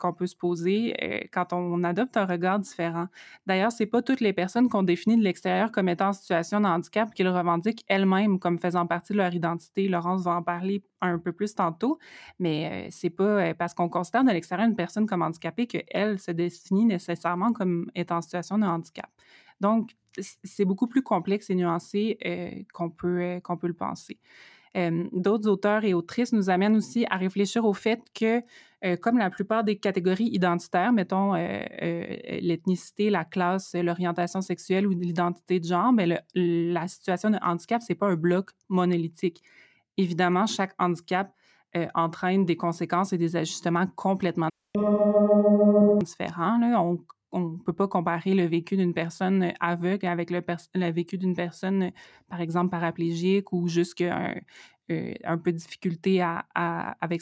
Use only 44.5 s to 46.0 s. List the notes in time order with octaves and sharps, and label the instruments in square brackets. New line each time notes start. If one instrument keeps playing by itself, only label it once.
[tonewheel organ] G#3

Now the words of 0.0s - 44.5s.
qu'on peut se poser euh, quand on adopte un regard différent. D'ailleurs, c'est pas toutes les personnes qu'on définit de l'extérieur comme étant en situation de handicap qu'ils revendiquent elles-mêmes comme faisant partie de leur identité. Laurence va en parler un peu plus tantôt, mais euh, c'est pas parce qu'on considère de l'extérieur une personne comme handicapée qu'elle se définit nécessairement comme étant en situation de handicap. Donc, c'est beaucoup plus complexe et nuancé qu'on peut qu'on peut le penser. Euh, d'autres auteurs et autrices nous amènent aussi à réfléchir au fait que, euh, comme la plupart des catégories identitaires, mettons euh, l'ethnicité, la classe, l'orientation sexuelle ou l'identité de genre, mais ben, la situation de handicap, c'est pas un bloc monolithique. Évidemment, chaque handicap entraîne des conséquences et des ajustements complètement